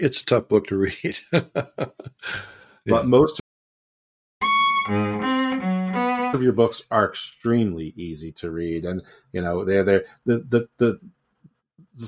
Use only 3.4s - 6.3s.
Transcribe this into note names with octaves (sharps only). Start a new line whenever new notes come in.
C#6
G#2
C4
F#3
B3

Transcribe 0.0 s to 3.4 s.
it's a tough book to read. But most